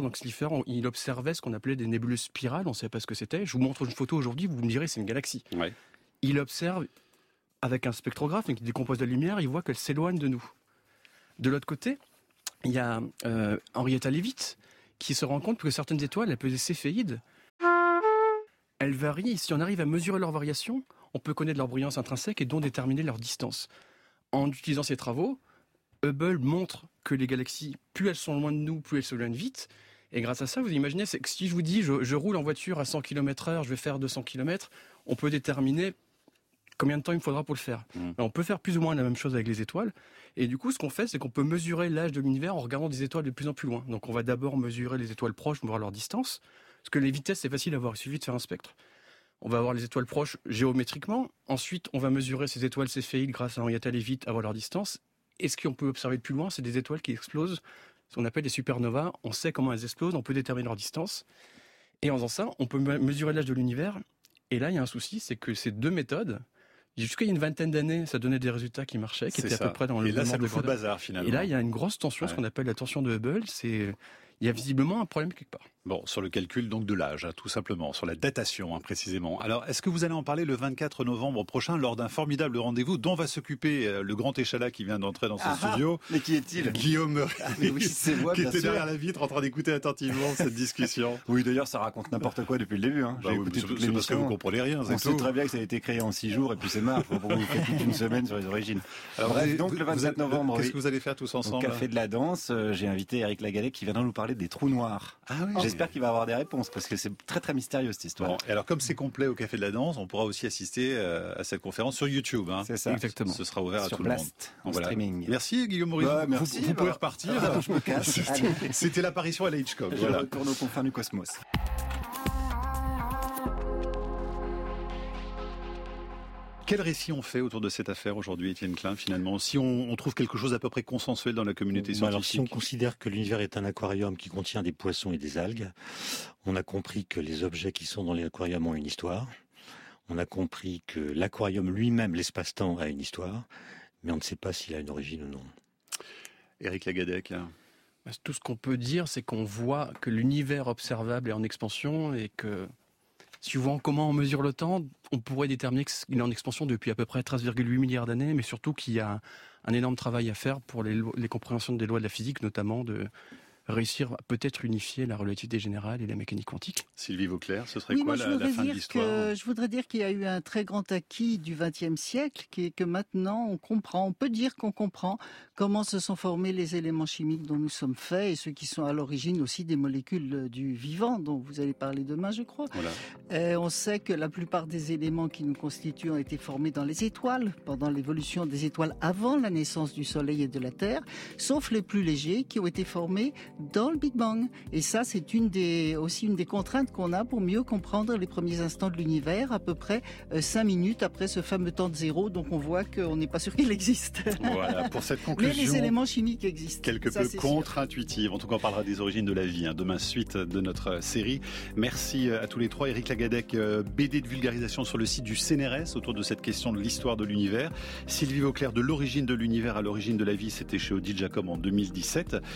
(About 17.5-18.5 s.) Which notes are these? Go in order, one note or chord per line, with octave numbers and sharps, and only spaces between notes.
F4
A4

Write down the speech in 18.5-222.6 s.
elles varient. Si on arrive à mesurer leur variation, on peut connaître leur brillance intrinsèque et donc déterminer leur distance. En utilisant ces travaux, Hubble montre que les galaxies, plus elles sont loin de nous, plus elles s'éloignent vite. Et grâce à ça, vous imaginez, si je vous dis, je, je roule en voiture à 100 km heure, je vais faire 200 km, on peut déterminer combien de temps il me faudra pour le faire. Mmh. On peut faire plus ou moins la même chose avec les étoiles. Et du coup, ce qu'on fait, c'est qu'on peut mesurer l'âge de l'univers en regardant des étoiles de plus en plus loin. Donc on va d'abord mesurer les étoiles proches, voir leur distance. Parce que les vitesses, c'est facile à voir. Il suffit de faire un spectre. On va voir les étoiles proches géométriquement. Ensuite, on va mesurer ces étoiles céphéides grâce à Henrietta Leavitt, à voir leur distance. Et ce qu'on peut observer de plus loin, c'est des étoiles qui explosent, ce qu'on appelle des supernovas. On sait comment elles explosent, on peut déterminer leur distance. Et en faisant ça, on peut mesurer l'âge de l'univers. Et là, il y a un souci, c'est que ces deux méthodes, Jusqu'à il y a une vingtaine d'années, ça donnait des résultats qui marchaient, qui étaient à peu près dans le. Et là, ça nous fout le bazar finalement. Et là, il y a une grosse tension, ce qu'on appelle la tension de Hubble. C'est il y a visiblement un problème quelque part. Bon, sur le calcul donc de l'âge, hein, tout simplement, sur la datation hein, précisément. Alors, est-ce que vous allez en parler le 24 novembre prochain lors d'un formidable rendez-vous dont va s'occuper euh, le grand échalas qui vient d'entrer dans ce ah, studio Mais qui est-il? Guillaume ah, oui, c'est moi, qui était derrière la vitre en train d'écouter attentivement cette discussion. Oui, d'ailleurs, ça raconte n'importe quoi depuis le début. Hein. Bah J'ai écouté toutes les parce que vous comprenez rien. On sait très bien que ça a été créé en six jours et puis c'est marre. Pour vous faire toute une semaine sur les origines. Alors, Bref, donc le 27 novembre. Qu'est-ce que vous allez faire tous ensemble Au Café de la Danse, euh, j'ai invité Eric Lagalais qui viendra nous parler des trous noirs. Ah J'espère qu'il va avoir des réponses parce que c'est très très mystérieux cette histoire. et alors comme c'est complet au Café de la Danse, on pourra aussi assister euh, à cette conférence sur YouTube. Hein. C'est ça. Exactement. Ce sera ouvert à tout le monde. En streaming. Merci Guillaume Maurice. Bah, merci, vous, pouvez repartir. Ah, je me casse. C'était l'apparition à la Hitchcock. Je voilà. retourne aux confins du cosmos. Quel récit on fait autour de cette affaire aujourd'hui, Étienne Klein, finalement Si on, trouve quelque chose à peu près consensuel dans la communauté scientifique Alors, si on considère que l'univers est un aquarium qui contient des poissons et des algues, on a compris que les objets qui sont dans les aquariums ont une histoire. On a compris que l'aquarium lui-même, l'espace-temps, a une histoire, mais on ne sait pas s'il a une origine ou non. Éric Lagadec bah, tout ce qu'on peut dire, c'est qu'on voit que l'univers observable est en expansion et que Suivant comment on mesure le temps, on pourrait déterminer qu'il est en expansion depuis à peu près 13,8 milliards d'années, mais surtout qu'il y a un énorme travail à faire pour les, les compréhensions des lois de la physique, notamment de réussir à peut-être unifier la relativité générale et la mécanique quantique. Sylvie Vauclair, ce serait quoi la, fin de l'histoire Je voudrais dire qu'il y a eu un très grand acquis du XXe siècle, qui est que maintenant on comprend, on peut dire qu'on comprend comment se sont formés les éléments chimiques dont nous sommes faits et ceux qui sont à l'origine aussi des molécules du vivant, dont vous allez parler demain, je crois. Voilà. on sait que la plupart des éléments qui nous constituent ont été formés dans les étoiles, pendant l'évolution des étoiles avant la naissance du Soleil et de la Terre, sauf les plus légers qui ont été formés dans le Big Bang. Et ça, c'est une des, aussi une des contraintes qu'on a pour mieux comprendre les premiers instants de l'univers, à peu près euh, cinq minutes après ce fameux temps de zéro. Donc on voit qu'on n'est pas sûr qu'il existe. Voilà, pour cette conclusion. Mais les éléments chimiques existent. Quelque peu contre-intuitive. En tout cas, on parlera des origines de la vie. Hein. Demain, suite de notre série. Merci à tous les trois. Eric Lagadec, euh, BD de vulgarisation sur le site du CNRS autour de cette question de l'histoire de l'univers. Sylvie Vauclair, de l'origine de l'univers à l'origine de la vie, c'était chez Odile Jacob en 2017.